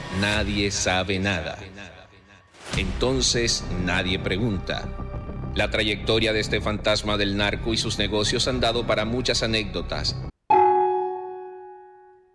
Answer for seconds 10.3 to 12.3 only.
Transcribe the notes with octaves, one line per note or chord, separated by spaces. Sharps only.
F#4 G#5